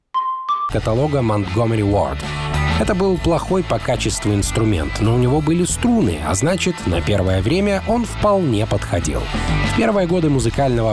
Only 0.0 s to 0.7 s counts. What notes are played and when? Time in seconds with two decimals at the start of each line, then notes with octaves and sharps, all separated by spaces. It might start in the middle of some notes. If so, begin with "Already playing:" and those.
0.14 C6
0.49 D6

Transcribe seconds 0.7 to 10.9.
каталога Montgomery Ward. Это был плохой по качеству инструмент, но у него были струны, а значит, на первое время он вполне подходил. В первые годы музыкального